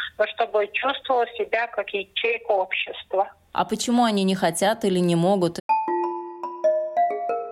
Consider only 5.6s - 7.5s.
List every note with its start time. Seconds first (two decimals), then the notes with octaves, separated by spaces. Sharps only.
5.69 A5
5.88 F4
6.04 B5
6.43 B5
6.64 D#5
6.97 F5
7.10 G#4
7.29 A#4